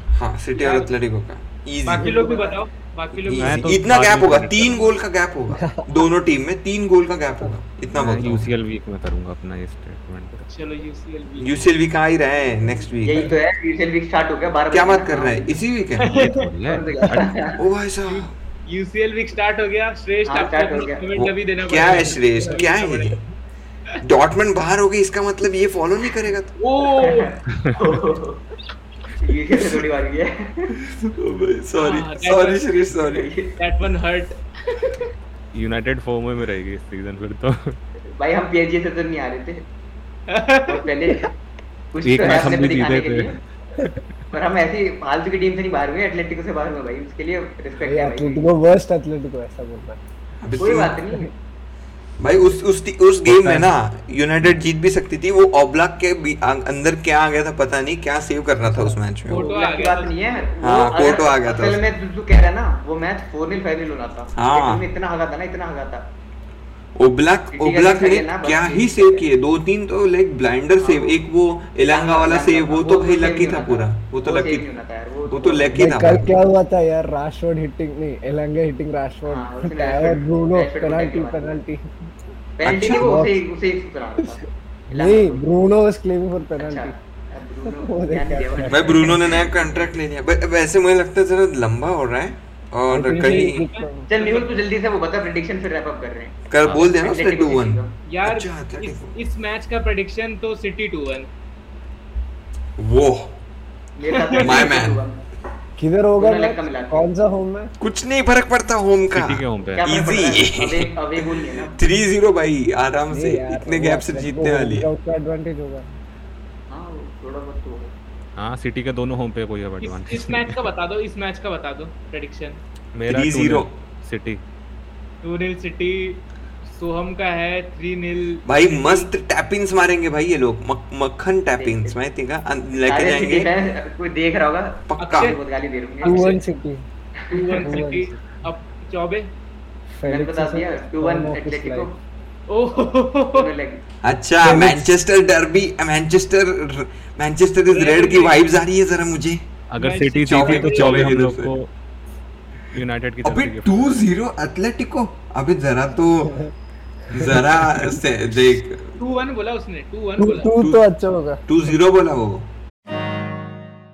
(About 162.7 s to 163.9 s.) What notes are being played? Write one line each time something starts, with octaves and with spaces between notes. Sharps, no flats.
G#2 D#3 F#3 D#4